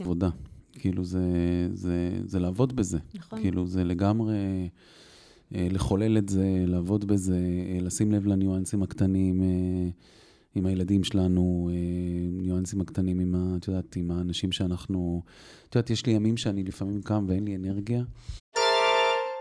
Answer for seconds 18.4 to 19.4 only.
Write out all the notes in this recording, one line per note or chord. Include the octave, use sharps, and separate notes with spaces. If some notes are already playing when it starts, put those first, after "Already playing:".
G#4 A#4 C5 E5 A5 D6 F6 A6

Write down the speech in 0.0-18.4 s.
עבודה. כאילו, זה, זה, זה לעבוד בזה. נכון. כאילו, זה לגמרי לחולל את זה, לעבוד בזה, אה, לשים לב לניואנסים הקטנים אה, עם הילדים שלנו, אה, ניואנסים הקטנים עם, ה- את יודעת, עם האנשים שאנחנו... את יודעת, יש לי ימים שאני לפעמים קם ואין לי אנרגיה,